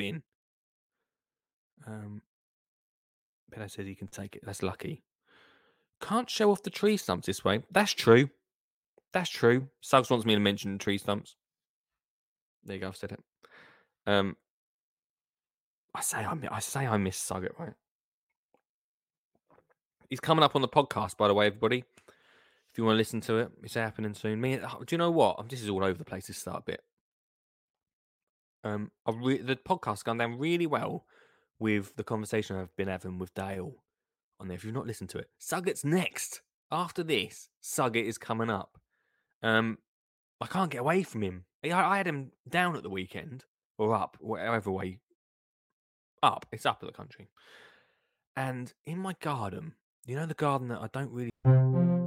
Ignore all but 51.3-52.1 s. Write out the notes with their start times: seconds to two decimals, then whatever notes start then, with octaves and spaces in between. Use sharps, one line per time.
51.45 C3
51.73 F3